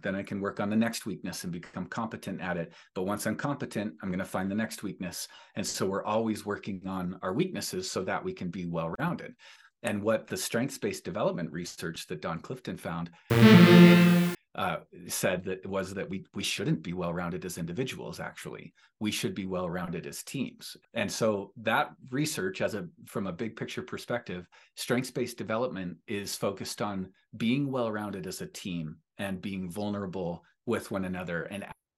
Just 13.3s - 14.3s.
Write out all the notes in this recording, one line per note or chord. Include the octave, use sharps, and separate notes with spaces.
A#2
A3
F3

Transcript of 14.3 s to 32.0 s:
uh, said that was that we we shouldn't be well rounded as individuals. Actually, we should be well rounded as teams. And so that research, as a from a big picture perspective, strengths based development is focused on being well rounded as a team and being vulnerable with one another and